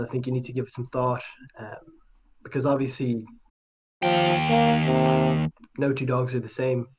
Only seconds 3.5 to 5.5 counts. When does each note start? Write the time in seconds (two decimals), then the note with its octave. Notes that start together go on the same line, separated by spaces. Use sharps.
4.03 D#2 F3 G5
4.50 A#3
4.86 C3